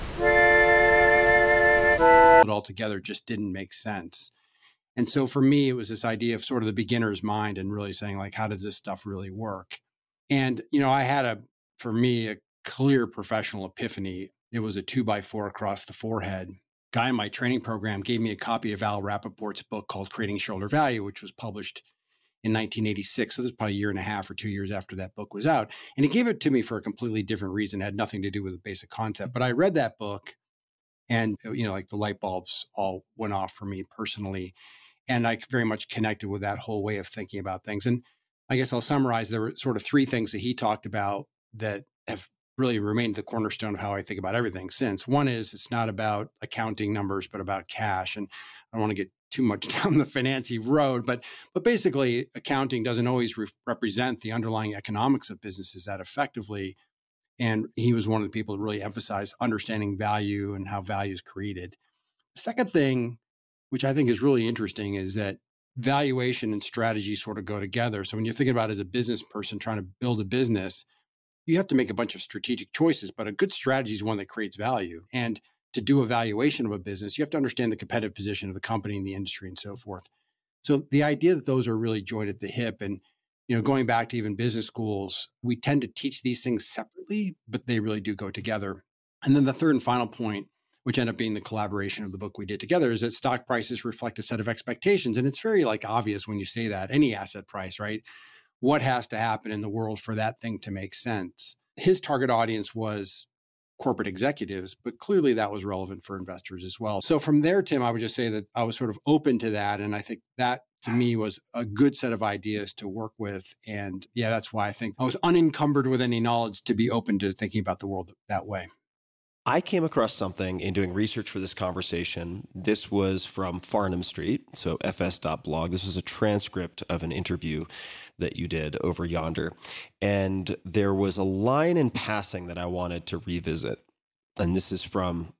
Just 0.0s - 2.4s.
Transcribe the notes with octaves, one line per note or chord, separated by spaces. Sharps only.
F4 A4 D5 F5
E4 B4 E5 A5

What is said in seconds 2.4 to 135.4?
it all together, just didn't make sense. And so for me, it was this idea of sort of the beginner's mind and really saying, like, how does this stuff really work? And, you know, I had a, for me, a clear professional epiphany. It was a two by four across the forehead. Guy in my training program gave me a copy of Al Rappaport's book called Creating Shareholder Value, which was published in 1986. So this is probably a year and a half or two years after that book was out. And he gave it to me for a completely different reason, it had nothing to do with the basic concept. But I read that book and, you know, like the light bulbs all went off for me personally. And I very much connected with that whole way of thinking about things. And I guess I'll summarize there were sort of three things that he talked about that have really remained the cornerstone of how I think about everything since. One is it's not about accounting numbers, but about cash. And I don't want to get too much down the fancy road, but but basically, accounting doesn't always re- represent the underlying economics of businesses that effectively. And he was one of the people to really emphasize understanding value and how value is created. Second thing, which I think is really interesting, is that valuation and strategy sort of go together. So when you're thinking about as a business person trying to build a business, you have to make a bunch of strategic choices, but a good strategy is one that creates value. And to do a valuation of a business, you have to understand the competitive position of the company and the industry and so forth. So the idea that those are really joined at the hip and you know going back to even business schools, we tend to teach these things separately, but they really do go together. And then the third and final point, which ended up being the collaboration of the book we did together, is that stock prices reflect a set of expectations. And it's very like obvious when you say that, any asset price, right? What has to happen in the world for that thing to make sense? His target audience was corporate executives, but clearly that was relevant for investors as well. So from there, Tim, I would just say that I was sort of open to that. And I think that to me was a good set of ideas to work with. And yeah, that's why I think I was unencumbered with any knowledge to be open to thinking about the world that way. I came across something in doing research for this conversation. This was from Farnam Street, so fs.blog. This was a transcript of an interview that you did over yonder. And there was a line in passing that I wanted to revisit and this is from